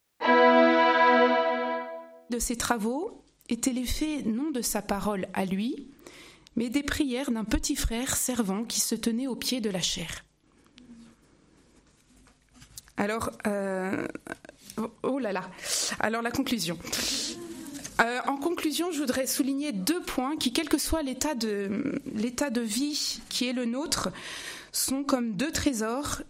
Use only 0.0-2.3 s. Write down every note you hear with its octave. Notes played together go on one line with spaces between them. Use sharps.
B3 E4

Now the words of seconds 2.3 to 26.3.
de ses travaux était l'effet non de sa parole à lui, mais des prières d'un petit frère servant qui se tenait au pied de la chair. Alors, euh, oh là là. Alors la conclusion. Euh, en conclusion, je voudrais souligner deux points qui, quel que soit l'état de l'état de vie qui est le nôtre, sont comme deux trésors